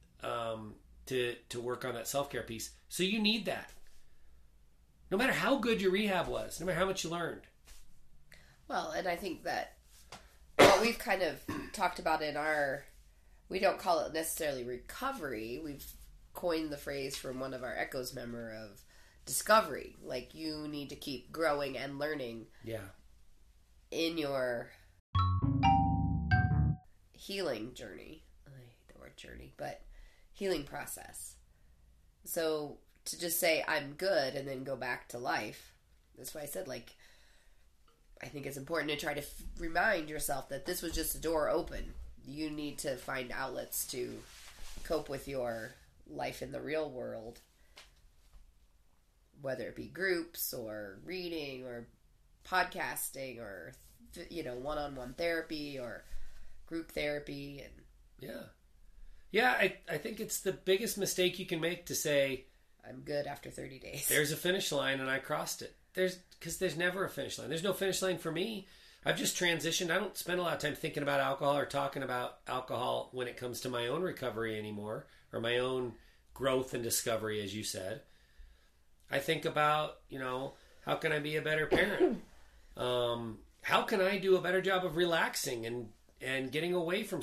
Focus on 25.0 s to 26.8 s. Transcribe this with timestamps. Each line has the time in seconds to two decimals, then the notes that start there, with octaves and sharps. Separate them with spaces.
25.15 F#2 C#6 E6
25.42 G#1 C3 C4 C#4
25.63 D2 F3 A#3 G5 A#5
26.31 F#2 A2 C3 F#5 G6
26.50 D#2 A2 D3